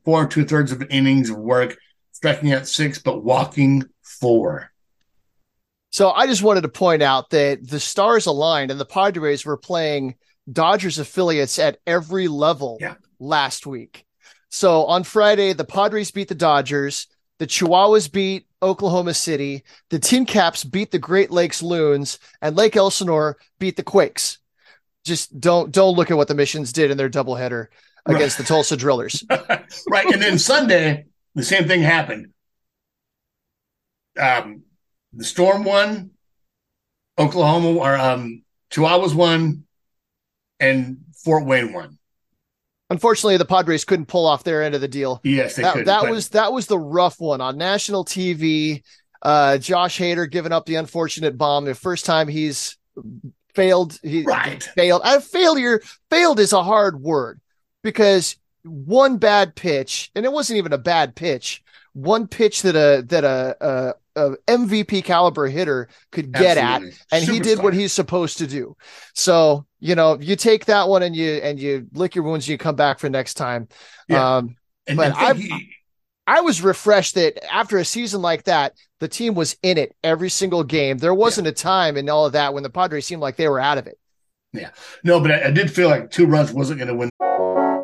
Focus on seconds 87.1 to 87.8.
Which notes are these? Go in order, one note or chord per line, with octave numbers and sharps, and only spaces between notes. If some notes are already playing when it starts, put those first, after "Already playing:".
F3 A#3 C#4 F#4
F#2
D3 F#3 A3 C#4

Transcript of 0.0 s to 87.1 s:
four two thirds of innings of work, striking out six, but walking four. So I just wanted to point out that the stars aligned and the Padres were playing Dodgers affiliates at every level Yeah. last week. So on Friday, the Padres beat the Dodgers, the Chihuahuas beat Oklahoma City, the TinCaps beat the Great Lakes Loons, and Lake Elsinore beat the Quakes. Just don't don't look at what the missions did in their doubleheader against the Tulsa Drillers. right. And then Sunday, the same thing happened. Um, the Storm won, Oklahoma or um, Chihuahuas won, and Fort Wayne won. Unfortunately, the Padres couldn't pull off their end of the deal. Yes, they that, that but- was that was the rough one on national TV. Uh, Josh Hader giving up the unfortunate bomb. The first time he's failed. He right. failed. Uh, failure. Failed is a hard word because one bad pitch, and it wasn't even a bad pitch. One pitch that a that a, a, a MVP caliber hitter could get at, Absolutely. and he did what he's supposed to do. So you know, you take that one and you and you lick your wounds. And you come back for next time. Yeah. Um, And but I I- he- I was refreshed that after a season like that, the team was in it every single game. There wasn't a time in all of that when the Padres seemed like they were out of it. Yeah, no, but I, I did feel like two runs wasn't going to win